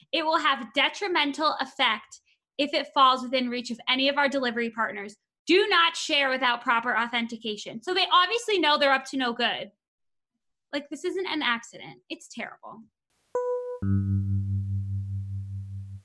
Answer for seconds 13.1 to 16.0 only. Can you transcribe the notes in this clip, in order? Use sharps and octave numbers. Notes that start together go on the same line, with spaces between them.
B4
G2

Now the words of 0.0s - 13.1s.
It will have detrimental effect if it falls within reach of any of our delivery partners. Do not share without proper authentication. So they obviously know they're up to no good. Like this isn't an accident. It's terrible.